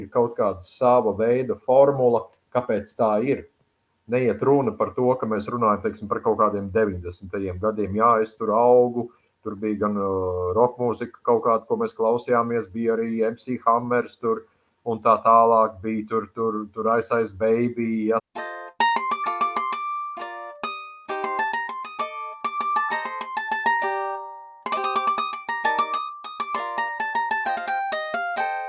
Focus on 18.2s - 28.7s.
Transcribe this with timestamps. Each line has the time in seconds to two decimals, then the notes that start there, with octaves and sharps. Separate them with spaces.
18.35 F4 A4 C5 D#5
18.80 A#5
18.96 C6
19.11 D6
19.26 F4 A4 D6
19.41 D6
19.56 C6
19.72 D6
20.17 F4 A#4 D5
20.63 D#6
21.08 D#4 G4 C5 D6
21.24 C6
21.39 A5
21.53 A#5
21.69 C6
21.85 D#6
21.99 A4 D#5 D6
22.44 D6
22.61 D6
22.76 A5
22.90 A4 C5 D#5 A#5
23.05 C6
23.21 C6
23.37 A5
23.51 A5
23.66 A#5
23.82 G4 D5
24.66 C6
24.72 G4 C5 D#5 D6
24.84 D#6
24.96 D6
25.07 D6
25.18 D#6
25.33 D6
25.49 A#5
25.64 D#4 A#4 D5 A5
25.79 D6
25.94 D#6
26.24 D#6
26.40 D6
26.54 F4 A#4 D5 C6
26.78 A#5
27.00 A5
27.15 A#5
27.31 A5
27.45 F4 C5 D#5 G5
27.57 F5
27.68 G5
27.92 D#5
28.14 F5
28.36 A4 C5 D#5 G5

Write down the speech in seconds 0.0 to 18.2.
ir kaut kāda sava veida formula, Kāpēc tā ir? Neiet runa par to, ka mēs runājam teiksim, par kaut kādiem 90. gadiem. Jā, es tur augu, tur bija gan uh, roka mūzika, kaut kāda, ko mēs klausījāmies, bija arī MC Hammers. Tur, Un tā tālāk bija tur, tur, tur aizsācis baby, ja